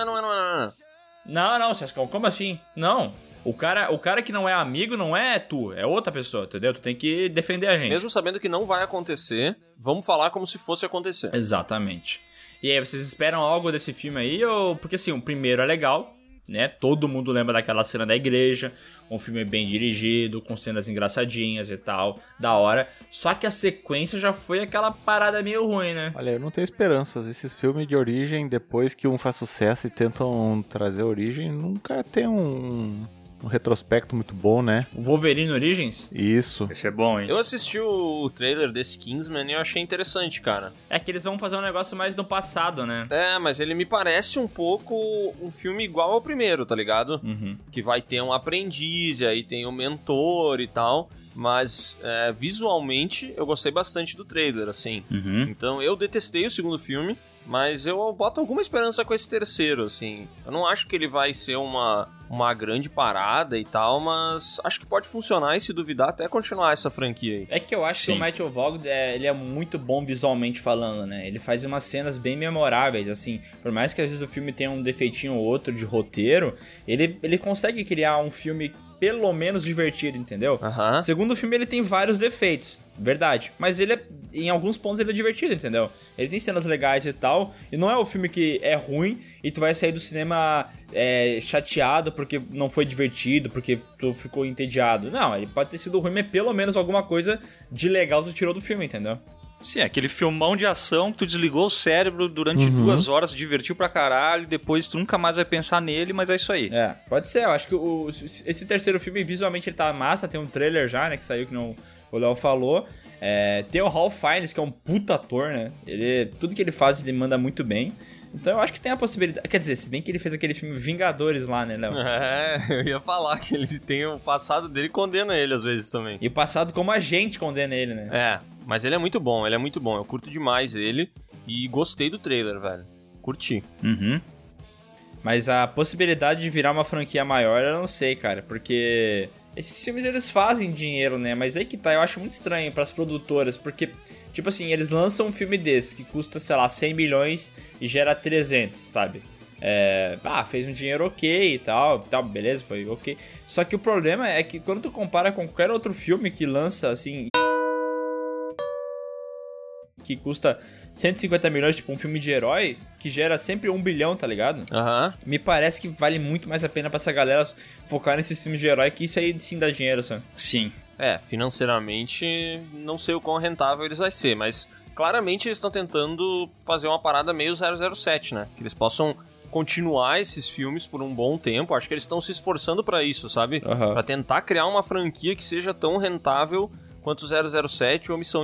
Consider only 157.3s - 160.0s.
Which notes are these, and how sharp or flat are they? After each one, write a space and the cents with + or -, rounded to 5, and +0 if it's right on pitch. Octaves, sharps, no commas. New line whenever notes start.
D#4 +0 B4 +0 D#5 +15
B4 +0 D5 -35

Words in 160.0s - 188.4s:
que custa 150 milhões, tipo um filme de herói, que gera sempre um bilhão, tá ligado? Aham. Me parece que vale muito mais a pena pra essa galera focar nesses filmes de herói, que isso aí sim dá dinheiro, sabe? Sim. É, financeiramente, não sei o quão rentável eles vai ser, mas claramente eles estão tentando fazer uma parada meio 007, né? Que eles possam continuar esses filmes por um bom tempo. Acho que eles estão se esforçando pra isso, sabe? Aham. Pra tentar criar uma franquia que seja tão rentável quanto 007 ou Missão